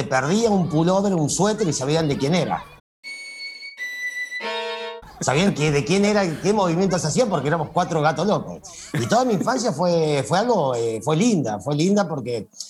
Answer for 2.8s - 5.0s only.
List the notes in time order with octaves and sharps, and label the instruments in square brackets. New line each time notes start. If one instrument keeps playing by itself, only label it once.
[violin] C#7
B6
A3 A#4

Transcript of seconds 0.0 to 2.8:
perdía un pullover, un suéter y sabían de quién era